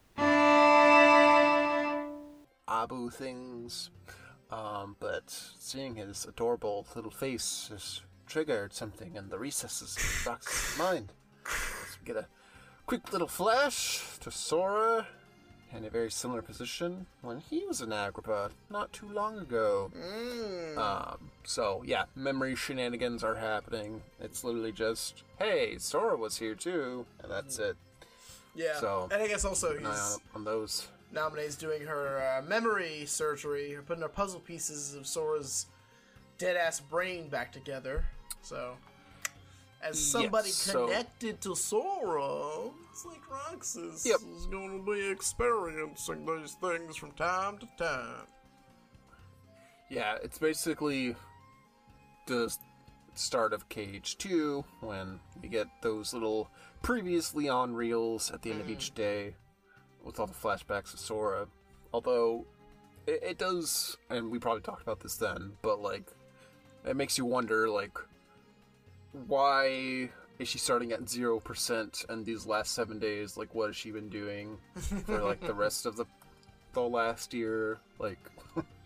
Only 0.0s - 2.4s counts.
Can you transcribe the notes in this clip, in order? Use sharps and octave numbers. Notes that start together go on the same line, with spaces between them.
D4 E4